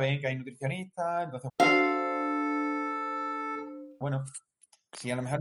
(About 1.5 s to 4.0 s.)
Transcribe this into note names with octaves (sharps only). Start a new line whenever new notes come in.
D4 F#4 A4 C5 F5